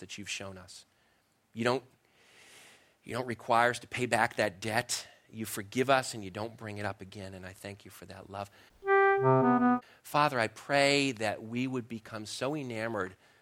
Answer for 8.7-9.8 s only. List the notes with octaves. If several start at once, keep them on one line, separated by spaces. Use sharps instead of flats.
G4
C3
B3
B3